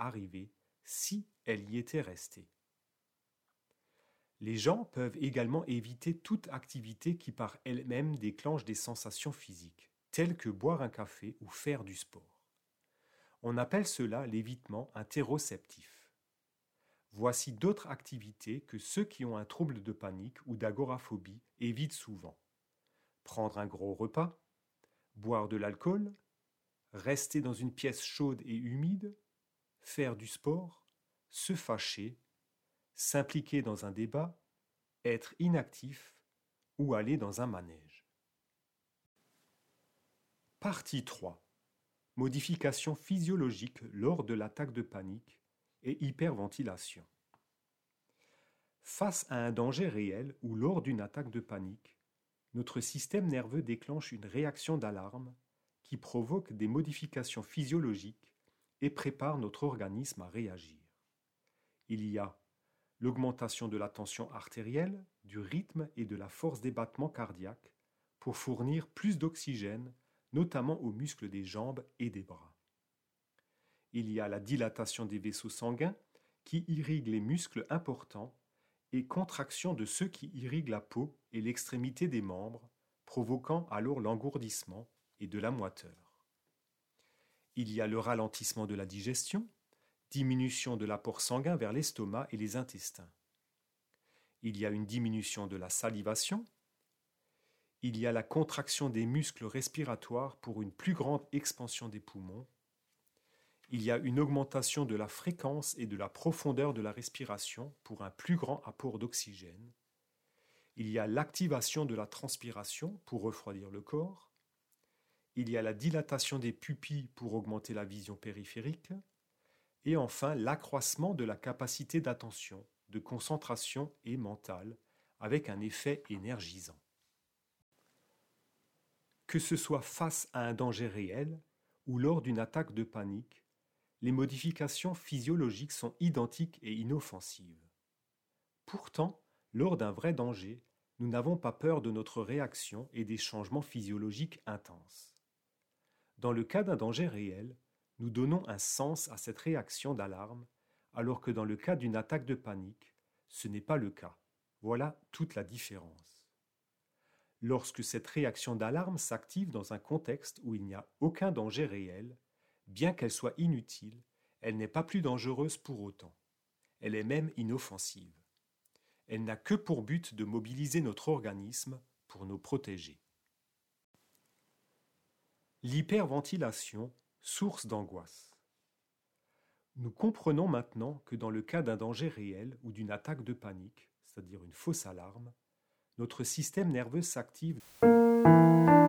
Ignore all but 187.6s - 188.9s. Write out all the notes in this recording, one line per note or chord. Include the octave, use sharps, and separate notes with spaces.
A#3
E3
D4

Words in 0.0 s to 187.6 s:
arrivé si elle y était restée. Les gens peuvent également éviter toute activité qui par elle-même déclenche des sensations physiques, telles que boire un café ou faire du sport. On appelle cela l'évitement interoceptif. Voici d'autres activités que ceux qui ont un trouble de panique ou d'agoraphobie évitent souvent prendre un gros repas, boire de l'alcool, rester dans une pièce chaude et humide, faire du sport, se fâcher, s'impliquer dans un débat, être inactif ou aller dans un manège. Partie 3. Modification physiologique lors de l'attaque de panique et hyperventilation. Face à un danger réel ou lors d'une attaque de panique, notre système nerveux déclenche une réaction d'alarme qui provoque des modifications physiologiques et prépare notre organisme à réagir. Il y a l'augmentation de la tension artérielle, du rythme et de la force des battements cardiaques pour fournir plus d'oxygène, notamment aux muscles des jambes et des bras. Il y a la dilatation des vaisseaux sanguins qui irriguent les muscles importants et contraction de ceux qui irriguent la peau et l'extrémité des membres, provoquant alors l'engourdissement et de la moiteur. Il y a le ralentissement de la digestion, diminution de l'apport sanguin vers l'estomac et les intestins. Il y a une diminution de la salivation. Il y a la contraction des muscles respiratoires pour une plus grande expansion des poumons il y a une augmentation de la fréquence et de la profondeur de la respiration pour un plus grand apport d'oxygène. Il y a l'activation de la transpiration pour refroidir le corps. Il y a la dilatation des pupilles pour augmenter la vision périphérique. Et enfin l'accroissement de la capacité d'attention, de concentration et mentale, avec un effet énergisant. Que ce soit face à un danger réel ou lors d'une attaque de panique, les modifications physiologiques sont identiques et inoffensives. Pourtant, lors d'un vrai danger, nous n'avons pas peur de notre réaction et des changements physiologiques intenses. Dans le cas d'un danger réel, nous donnons un sens à cette réaction d'alarme, alors que dans le cas d'une attaque de panique, ce n'est pas le cas. Voilà toute la différence. Lorsque cette réaction d'alarme s'active dans un contexte où il n'y a aucun danger réel, bien qu'elle soit inutile, elle n'est pas plus dangereuse pour autant. Elle est même inoffensive. Elle n'a que pour but de mobiliser notre organisme pour nous protéger. L'hyperventilation, source d'angoisse. Nous comprenons maintenant que dans le cas d'un danger réel ou d'une attaque de panique, c'est-à-dire une fausse alarme, notre système nerveux s'active